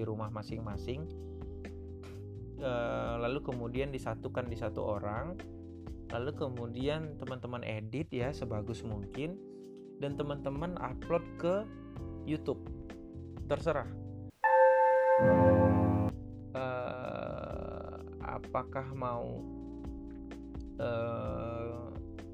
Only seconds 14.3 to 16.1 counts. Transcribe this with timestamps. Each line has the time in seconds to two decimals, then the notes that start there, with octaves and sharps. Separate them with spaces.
14.44 C5 A5
15.19 F2 G#2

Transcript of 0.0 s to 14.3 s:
di rumah masing-masing. Eh, lalu kemudian disatukan di satu orang. Lalu kemudian teman-teman edit ya sebagus mungkin. Dan teman-teman upload ke YouTube. Terserah.